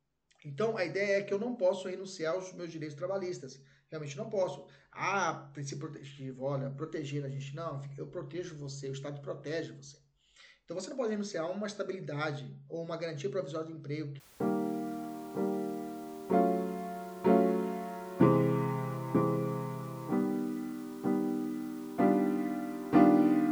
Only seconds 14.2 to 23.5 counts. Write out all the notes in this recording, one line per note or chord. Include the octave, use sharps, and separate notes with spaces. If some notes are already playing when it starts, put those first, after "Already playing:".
D#3 G3 A#3
D#3 G3 A#3
F#3 A3 C#4 F4
F#3 A3 C#4 F4
C3 E3 G#3 C4
C3 E3 G#3 C4
D#3 G3 B3
D#3 G3 B3
D#3 G3 B3 D4 F4
D#3 G3 B3 D4 F4